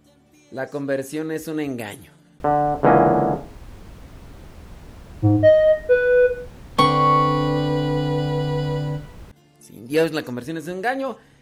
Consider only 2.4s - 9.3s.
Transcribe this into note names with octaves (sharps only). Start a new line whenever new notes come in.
D3
C#2 D3 E3 A#3 C#4 D#5
G#2
D#5
B4
D3 C4 D4 B4 C#6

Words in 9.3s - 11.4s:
Sin Dios la conversión es un engaño.